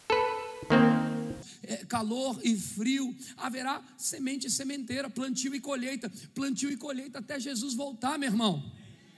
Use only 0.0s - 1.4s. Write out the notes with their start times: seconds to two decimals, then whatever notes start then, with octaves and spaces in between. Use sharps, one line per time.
0.10 A4 B4
0.70 D#3 A#3 C4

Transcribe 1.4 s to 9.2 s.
é, calor e frio, haverá semente e sementeira, plantio e colheita, plantio e colheita até Jesus voltar, meu irmão.